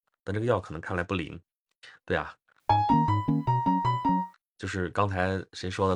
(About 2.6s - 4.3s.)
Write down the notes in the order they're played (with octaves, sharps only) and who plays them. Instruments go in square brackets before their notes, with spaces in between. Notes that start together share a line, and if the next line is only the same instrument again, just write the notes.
[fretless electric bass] G#2 [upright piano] G#5
[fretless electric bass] D#3 A#3 C#4 [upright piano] A#5
[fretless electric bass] G#2 [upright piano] B5
[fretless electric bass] D#3 A#3 C#4
[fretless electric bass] B2 [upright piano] A#5
[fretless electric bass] F#3 C#4 [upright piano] A#5
[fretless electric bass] B2 [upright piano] B5
[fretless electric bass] F#3 C#4 [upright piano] A#5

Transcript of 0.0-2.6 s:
但这个药可能看来不灵。对啊，